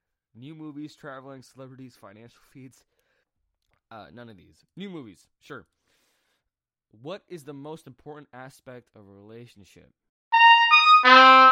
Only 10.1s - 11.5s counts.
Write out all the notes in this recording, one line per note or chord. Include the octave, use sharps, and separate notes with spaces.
A#5
D#6
C4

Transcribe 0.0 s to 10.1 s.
New movies, traveling, celebrities, financial feeds. Uh, none of these. New movies, sure. What is the most important aspect of a relationship?